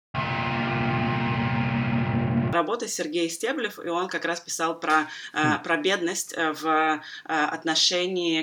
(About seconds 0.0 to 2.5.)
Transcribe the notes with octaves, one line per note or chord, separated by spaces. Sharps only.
C2 A#2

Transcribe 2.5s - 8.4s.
работа Сергей Стеблев, и он как раз писал про, э, про бедность э, в отношении